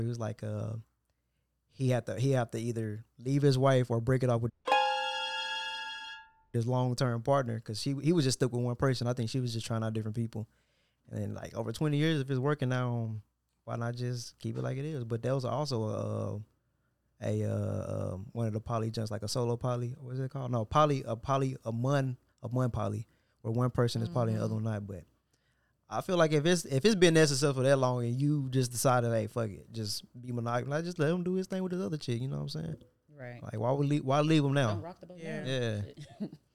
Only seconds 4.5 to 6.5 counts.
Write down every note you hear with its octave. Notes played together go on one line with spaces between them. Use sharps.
C5 G#5 A5 F6 G#6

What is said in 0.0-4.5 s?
he was like, uh, he had to, he had to either leave his wife or break it off with